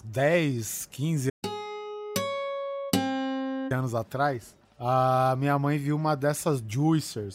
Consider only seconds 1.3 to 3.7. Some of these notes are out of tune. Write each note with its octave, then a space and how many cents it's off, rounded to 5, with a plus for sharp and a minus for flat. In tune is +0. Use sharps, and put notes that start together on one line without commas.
G#4 +15
C#5 +5
C4 +25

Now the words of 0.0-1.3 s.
10, 15